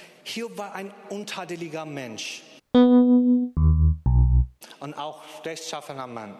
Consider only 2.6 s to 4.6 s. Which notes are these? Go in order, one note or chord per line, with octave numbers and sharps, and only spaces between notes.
B3
D#2
B1